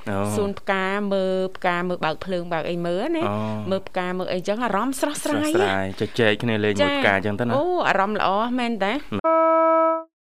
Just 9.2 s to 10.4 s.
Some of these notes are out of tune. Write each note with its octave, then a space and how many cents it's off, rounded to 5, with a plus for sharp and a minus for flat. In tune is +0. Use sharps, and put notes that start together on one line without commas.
E4 -25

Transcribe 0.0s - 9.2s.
សួនផ្កាមើលផ្កាមើលបើកភ្លើងបើកអីមើលណាមើលផ្កាមើលអីចឹងអារម្មណ៍ស្រស់ស្រាយស្រស់ស្រាយជជែកគ្នាលេងមើលផ្កាចឹងទៅណាអូអារម្មណ៍ល្អមែនតា